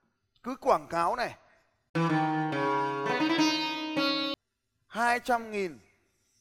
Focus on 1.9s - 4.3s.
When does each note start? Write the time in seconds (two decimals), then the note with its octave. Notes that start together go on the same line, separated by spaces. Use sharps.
1.95 E3
2.09 D#3
2.52 C#3
3.06 A3
3.09 B3
3.20 D#4
3.29 E4
3.38 D#4
3.97 C#4